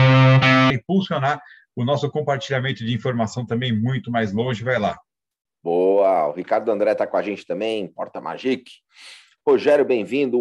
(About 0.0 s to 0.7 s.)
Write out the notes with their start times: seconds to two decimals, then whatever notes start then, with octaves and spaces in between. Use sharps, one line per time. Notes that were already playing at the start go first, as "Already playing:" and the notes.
Already playing: C3
0.42 C3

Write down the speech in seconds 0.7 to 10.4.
a impulsionar o nosso compartilhamento de informação também muito mais longe. Vai lá. Boa! O Ricardo André está com a gente também, Porta Magic. Rogério, bem-vindo.